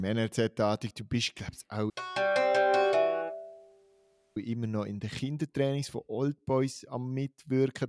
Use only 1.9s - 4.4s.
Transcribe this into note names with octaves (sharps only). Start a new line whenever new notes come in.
F#4
G3
C4
G3
F#4
E3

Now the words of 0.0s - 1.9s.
NRZ tätig, du bist, glaube ich, auch